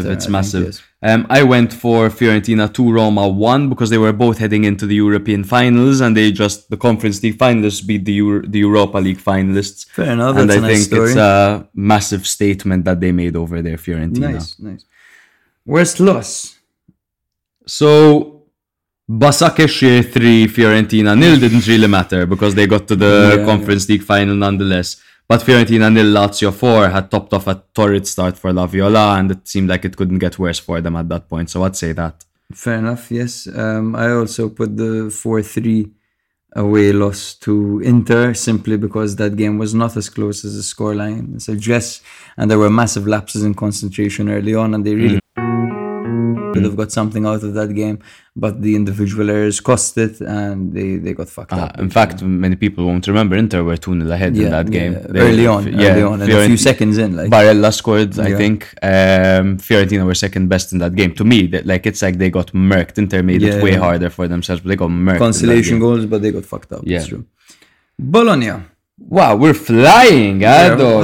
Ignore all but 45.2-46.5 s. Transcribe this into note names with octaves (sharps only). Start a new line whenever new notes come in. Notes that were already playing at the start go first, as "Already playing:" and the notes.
A#2 F#4
G#3
A#2
G#3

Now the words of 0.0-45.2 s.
better, it's I think, massive. yes. Um, I went for Fiorentina 2, Roma 1 because they were both heading into the European finals and they just, the Conference League finalists beat the, Euro, the Europa League finalists. Fair enough. and I nice think it's a massive statement that they made over there, Fiorentina. Nice, nice. Worst loss? So, Basaksehir 3, Fiorentina nil didn't really matter because they got to the Yeah, Conference League final nonetheless. But Fiorentina nil, Lazio 4 had topped off a torrid start for La Viola and it seemed like it couldn't get worse for them at that point. So I'd say that. Fair enough, yes. Um, I also put the 4 3 away loss to Inter simply because that game was not as close as the scoreline suggests. And there were massive lapses in concentration early on, and they really Mm-hmm.